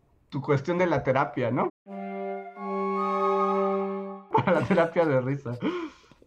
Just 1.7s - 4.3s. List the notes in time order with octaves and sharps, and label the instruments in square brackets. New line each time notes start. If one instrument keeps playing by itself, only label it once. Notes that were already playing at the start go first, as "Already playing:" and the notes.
[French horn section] G3 [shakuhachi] F5
[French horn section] G3 [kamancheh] G#5 C#6
[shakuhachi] D#6